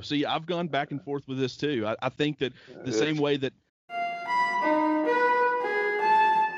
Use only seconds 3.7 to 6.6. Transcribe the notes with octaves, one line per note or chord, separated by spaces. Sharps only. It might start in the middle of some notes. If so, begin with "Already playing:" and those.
F5
B5
D#4
B4
G#4
A5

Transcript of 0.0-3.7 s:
See, I've gone back and forth with this too. I, I think that the same way that